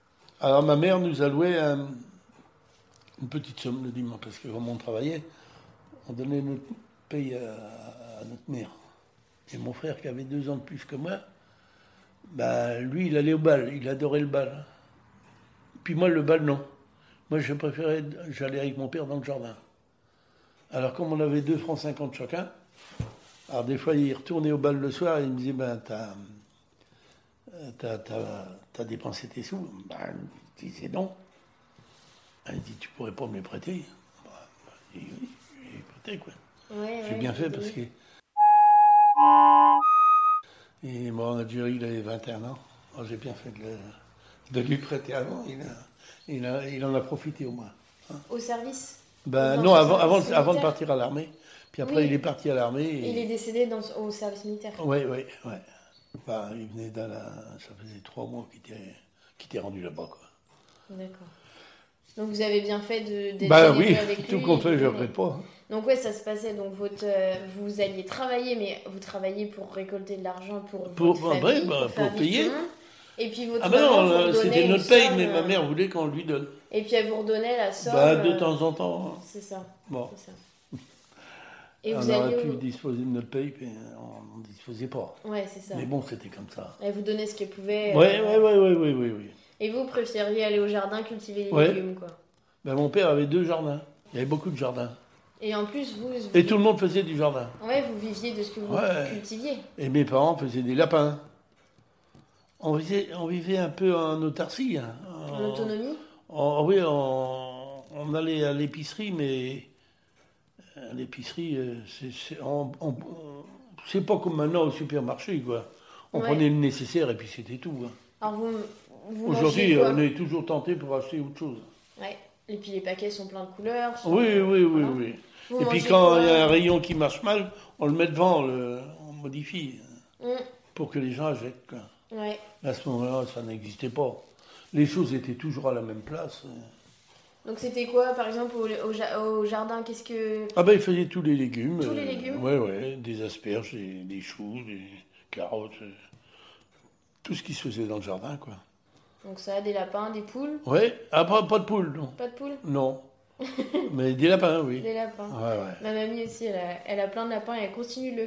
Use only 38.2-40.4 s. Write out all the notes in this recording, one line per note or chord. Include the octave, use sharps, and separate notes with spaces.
G#5
D4 G#5 B5 C6
D#6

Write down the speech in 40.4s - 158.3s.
et moi, en Algérie, il avait 21 ans. Alors, j'ai bien fait de, le- de lui prêter avant. Il, a- il, a- il en a profité au moins. Au service? Ben, non, avant, avant, service avant de partir à l'armée. Puis après, Oui. il est parti à l'armée. et- Il est décédé dans, au service militaire. Oui, oui, oui. Bah, il venait dans la... Ça faisait trois mois qu'il était, était rendu là-bas. D'accord. Donc vous avez bien fait de Bah oui, avec tout lui. compte fait, je Ouais. regrette pas. Donc ouais, ça se passait. Donc votre, euh, vous alliez travailler, mais vous travailliez pour récolter de l'argent pour Pour- votre bah, famille, ouais, bah, pour, pour vivre payer. Et puis votre Ah ben non, euh, c'était notre paye, somme, mais ma euh, mère voulait qu'on lui donne. Et puis elle vous redonnait la somme. Bah, de temps en temps. hein. C'est ça. Bon, ça. Et on vous aurait alliez pu disposer de notre paye, mais on ne disposait pas. Ouais, c'est ça. Mais bon, c'était comme ça. Elle vous donnait ce qu'elle pouvait. Oui, euh, oui, oui, oui, oui, oui. Et vous préfériez aller au jardin cultiver les Ouais. légumes, quoi. Ben, mon père avait deux jardins. Il y avait beaucoup de jardins. Et en plus, vous, vous... Et tout le monde faisait du jardin. Ouais, vous viviez de ce que vous Ouais. cultiviez. Et mes parents faisaient des lapins. On vivait, on vivait un peu en autarcie. hein. En autonomie. On- oui, on, on allait à l'épicerie, mais à l'épicerie, euh, c'est- c'est on- pas comme maintenant au supermarché, quoi. On Ouais. prenait le nécessaire et puis c'était tout. hein. Alors vous Aujourd'hui, on est toujours tenté pour acheter autre chose. Ouais. Et puis les paquets sont pleins de couleurs. sont- Oui, oui, oui, Voilà. oui. Vous et puis quand il y a un rayon qui marche mal, on le met devant, le- on modifie Mm, pour que les gens achètent. quoi. Ouais. À ce moment-là, ça n'existait pas. Les choses étaient toujours à la même place. Donc c'était quoi, par exemple, au, au ja- au jardin Qu'est-ce que... Ah ben, il faisait tous les légumes. Tous les légumes Ouais, ouais, des asperges, des, des choux, des carottes, euh, tout ce qui se faisait dans le jardin, quoi. Donc ça, des lapins, des poules Ouais, ah, pas, de poules, non. Pas de poules Non. Mais des lapins, oui. Des lapins. Ouais, ouais. Ma mamie aussi, elle a, elle a plein de lapins et elle continue de le